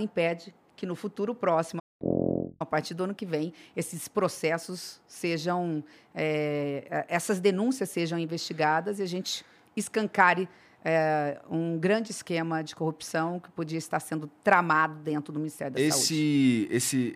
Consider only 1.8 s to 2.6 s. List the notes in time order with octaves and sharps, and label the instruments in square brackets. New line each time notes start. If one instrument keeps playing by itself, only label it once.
[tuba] F1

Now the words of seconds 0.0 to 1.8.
impede que no futuro próximo,